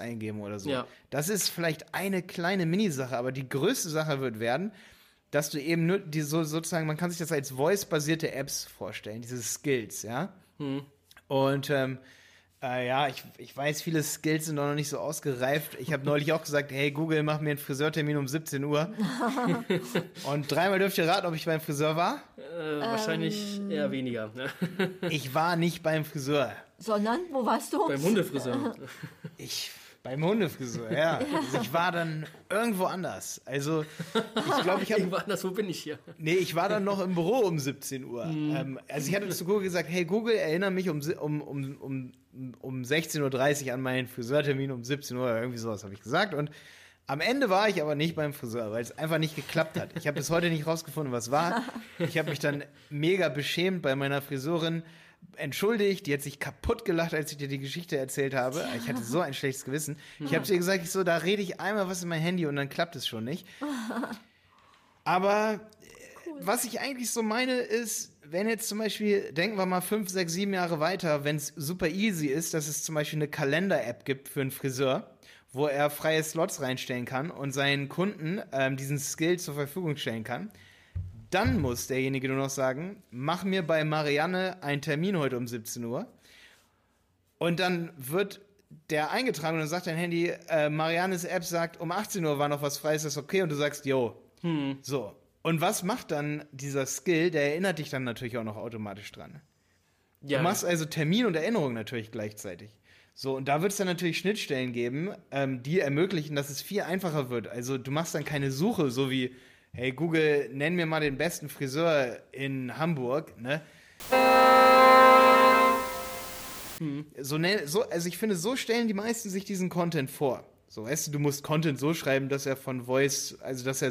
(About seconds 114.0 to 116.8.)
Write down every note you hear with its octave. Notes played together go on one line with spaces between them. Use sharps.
G3 G#3 A#3 C4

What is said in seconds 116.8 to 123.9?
So, nenn- so, also ich finde, so stellen die meisten sich diesen Content vor. So, weißt du, du musst Content so schreiben, dass er von Voice, also dass er